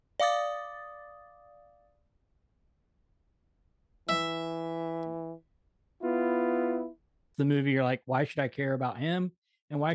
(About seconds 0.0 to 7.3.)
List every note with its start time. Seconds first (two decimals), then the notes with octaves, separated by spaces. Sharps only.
0.20 D5 F5 D6 D#6 A6
4.09 E3 E5
6.02 B3 E4 F4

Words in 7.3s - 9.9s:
of the movie, you're like, why should I care about him? And why